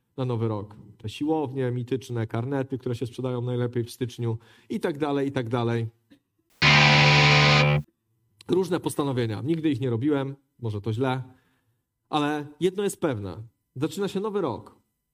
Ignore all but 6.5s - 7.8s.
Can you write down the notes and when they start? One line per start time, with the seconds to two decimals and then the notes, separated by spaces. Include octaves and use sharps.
6.63 D2 B3 C4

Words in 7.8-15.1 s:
Różne postanowienia. Nigdy ich nie robiłem, może to źle, ale jedno jest pewne. Zaczyna się nowy rok.